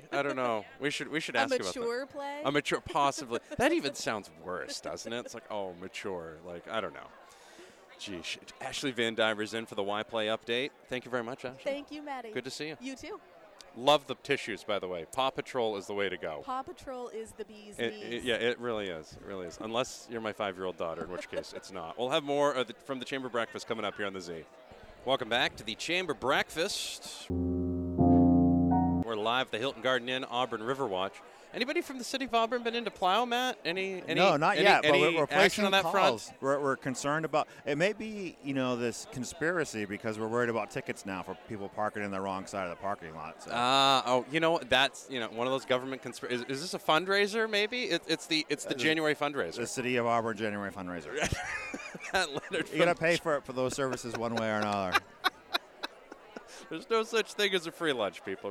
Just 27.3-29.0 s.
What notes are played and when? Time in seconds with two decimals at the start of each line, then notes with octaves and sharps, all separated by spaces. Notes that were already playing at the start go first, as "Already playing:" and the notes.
Already playing: F2 F#3
27.98 F2 D3 F3
28.71 F#5 A#5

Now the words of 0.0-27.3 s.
I don't know. We should we should a ask about that. mature play. A mature, possibly. that even sounds worse, doesn't it? It's like, oh, mature. Like, I don't know. Gee, sh- Ashley Van Diver's in for the Y Play update. Thank you very much, Ashley. Thank you, Maddie. Good to see you. You too. Love the tissues, by the way. Paw Patrol is the way to go. Paw Patrol is the bee's It- it- yeah, it really is. It really is. Unless you're my five-year-old daughter, in which case it's not. We'll have more of the, from the Chamber Breakfast coming up here on the Z. Welcome back to the Chamber Breakfast.